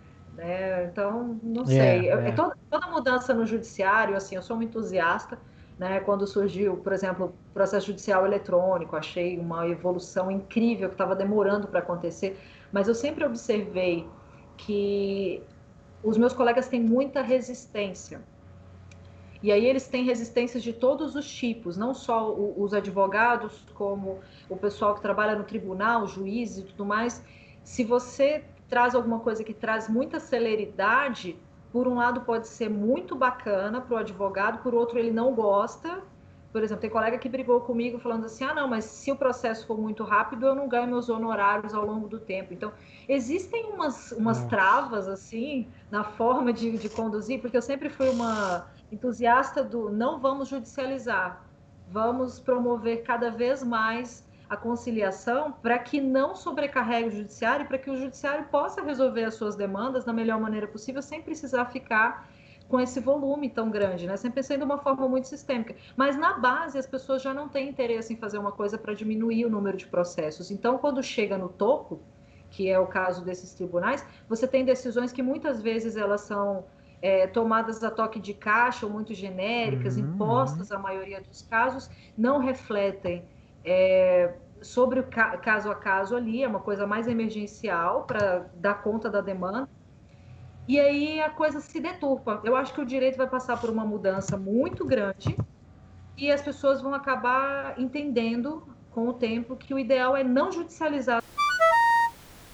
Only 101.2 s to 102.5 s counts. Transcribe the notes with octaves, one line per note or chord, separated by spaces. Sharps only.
D6
F#6
E5
A#5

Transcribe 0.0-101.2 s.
Né? Então, não é, sei. É, é. Toda, toda, mudança no judiciário, assim, eu sou uma entusiasta. Né? Quando surgiu, por exemplo, o processo judicial eletrônico, achei uma evolução incrível que estava demorando para acontecer. Mas eu sempre observei que os meus colegas têm muita resistência. E aí eles têm resistências de todos os tipos, não só os advogados, como o pessoal que trabalha no tribunal, juízes e tudo mais. Se você traz alguma coisa que traz muita celeridade, por um lado pode ser muito bacana para o advogado, por outro ele não gosta. Por exemplo, tem colega que brigou comigo falando assim: ah, não, mas se o processo for muito rápido, eu não ganho meus honorários ao longo do tempo. Então, existem umas, umas travas, assim, na forma de, de conduzir, porque eu sempre fui uma entusiasta do não vamos judicializar, vamos promover cada vez mais a conciliação para que não sobrecarregue o judiciário, para que o judiciário possa resolver as suas demandas da melhor maneira possível, sem precisar ficar com esse volume tão grande, né? Sempre sendo uma forma muito sistêmica. Mas na base as pessoas já não têm interesse em fazer uma coisa para diminuir o número de processos. Então, quando chega no topo, que é o caso desses tribunais, você tem decisões que muitas vezes elas são é, tomadas a toque de caixa ou muito genéricas, uhum, impostas a maioria dos casos, não refletem é, sobre o ca caso a caso ali, é uma coisa mais emergencial para dar conta da demanda. E aí a coisa se deturpa. Eu acho que o direito vai passar por uma mudança muito grande e as pessoas vão acabar entendendo com o tempo que o ideal é não judicializar